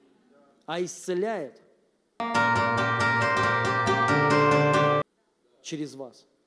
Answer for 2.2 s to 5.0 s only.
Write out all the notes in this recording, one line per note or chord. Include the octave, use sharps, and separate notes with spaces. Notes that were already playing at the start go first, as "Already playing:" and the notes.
Already playing: A#3
A#2 A#4
A#2 A#4
A#2 G4
A#2 A#4
A#2 C5
G4
A#2 A#4
A#2 G4
A#3 G4
D3 A#4
D3 C5
D3 C5
D3 G4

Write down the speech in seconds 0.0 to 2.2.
А исцеляет